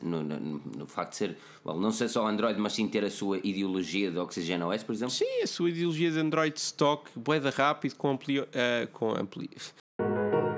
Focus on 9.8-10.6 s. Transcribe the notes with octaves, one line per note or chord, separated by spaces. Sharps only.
G#2 F#4 A#4
G#4 B4
D#3 F#4 A#4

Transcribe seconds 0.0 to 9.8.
No, no, no facto de ser, well, não ser só Android, mas sim ter a sua ideologia de Oxygen OS, por exemplo? Sim, a sua ideologia de Android stock, boeda rápido, com, ampli, eh, com, ampli,